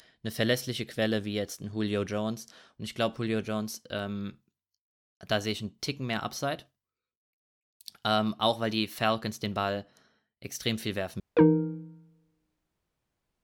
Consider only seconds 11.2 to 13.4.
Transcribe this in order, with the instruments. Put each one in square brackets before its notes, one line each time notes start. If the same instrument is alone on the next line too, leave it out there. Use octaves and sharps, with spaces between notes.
[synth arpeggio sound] E3 D#4 A#4